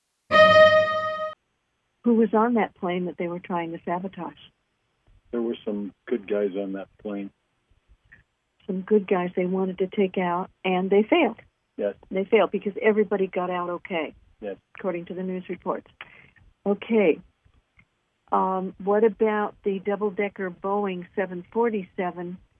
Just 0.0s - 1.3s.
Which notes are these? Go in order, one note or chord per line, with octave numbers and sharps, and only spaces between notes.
D#5